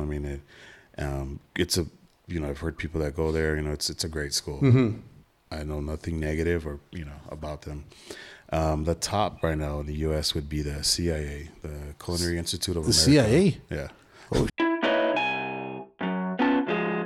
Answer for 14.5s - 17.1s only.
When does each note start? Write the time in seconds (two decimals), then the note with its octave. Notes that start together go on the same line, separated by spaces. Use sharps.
14.60 E4
14.83 A#3 D#4 E4 B4 C#5 D#5
15.14 C2 G#5
16.01 F#2 F#3
16.39 B3 C#4 F4 A5
16.67 D2 F3 G#3